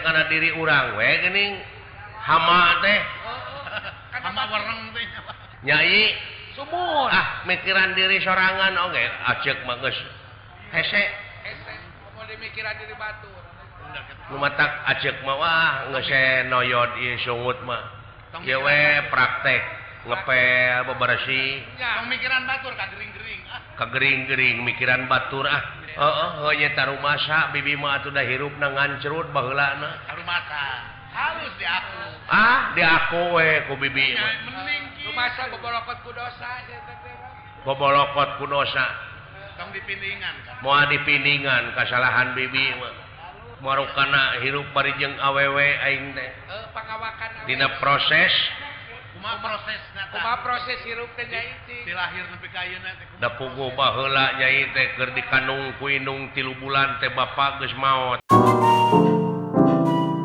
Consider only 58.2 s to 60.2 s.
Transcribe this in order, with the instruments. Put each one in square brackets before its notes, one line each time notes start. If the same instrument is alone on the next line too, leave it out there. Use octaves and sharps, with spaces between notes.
[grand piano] A#2 G3 B3 D#4 F#4 [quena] C#6
[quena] C6
A#5
[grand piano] D3 F3 A3
C#3 E3 G3 C4
[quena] B5